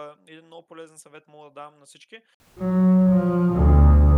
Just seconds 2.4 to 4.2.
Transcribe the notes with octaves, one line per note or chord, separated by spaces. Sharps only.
F#3
F3
D2 B2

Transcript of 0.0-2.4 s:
един много полезен съвет мога да дам на всички,